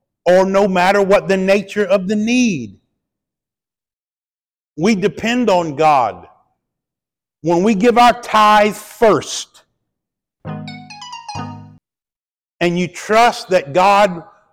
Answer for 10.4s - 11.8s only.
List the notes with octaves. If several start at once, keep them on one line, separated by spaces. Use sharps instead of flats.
G#2 D#3 G#3 B3
F#5
G#5
B5
A#5
G#5
G#2 D#3 G#3 B3 A#5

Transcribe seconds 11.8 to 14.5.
and you trust that God